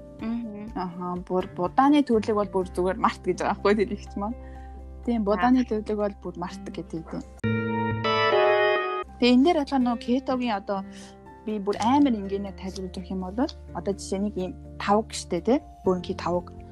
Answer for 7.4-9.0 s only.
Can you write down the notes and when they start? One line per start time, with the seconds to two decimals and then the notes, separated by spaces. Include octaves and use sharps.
7.44 A2 A#4
8.04 A4 D5 E5 B5
8.32 F#4 G#4 D#5